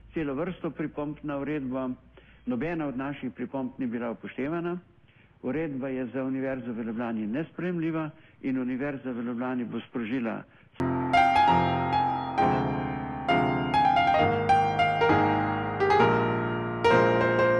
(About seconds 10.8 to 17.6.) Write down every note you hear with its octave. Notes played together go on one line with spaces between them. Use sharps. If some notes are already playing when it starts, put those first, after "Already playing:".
Already playing: F1 F2 C3 F3
F5
G5
G#5
F1 F2 C3 F3 A#5
G#5
D2 C3 F3 G#3 G5
D2 C3 F3 G#3 F5
G#5
G5
F5
G5
D#5
G#1 G#2 D#3 A#3 F5
G5
F5
A#4
G#1 G#2 D#3 A#3 G#4
G4
G#4
A#1 A#2 G#3 A#4
A#4
A#1 A#2 G#3 C5
C5
C5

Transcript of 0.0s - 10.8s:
celo vrsto pripomp na uredbo, Nobena od naših pripomb ni bila upoštevana. Uredba je za Univerzo v Ljubljani nespremljiva in Univerza v Ljubljani bo sprožila